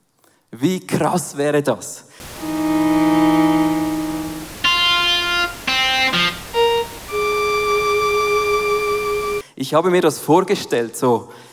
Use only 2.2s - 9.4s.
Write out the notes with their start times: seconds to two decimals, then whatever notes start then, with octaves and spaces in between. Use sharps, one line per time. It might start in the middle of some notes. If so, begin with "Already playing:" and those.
2.40 E3 D#4
4.65 F4
5.68 C4
6.14 F3
6.54 A#4
7.12 G#4 D6